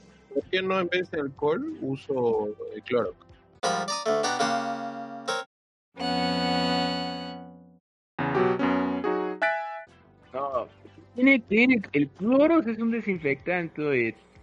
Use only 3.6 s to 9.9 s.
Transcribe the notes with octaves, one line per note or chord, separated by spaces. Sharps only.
G#2 F3 G3 A#4 B5
D5 A#5 D#6
D2 A3
B2 D4 G4 F#5 A#5
C#3 A#3 G4 F#5 C6
C4 A#4 C#5
F2 B3 C#4 F#5
E2 C#3
B2 F#3 F#4 G4
F#2 B3 C#4
F#3 D#4 F#4 G#4
E5 G#5 F#6 A6 B6 D7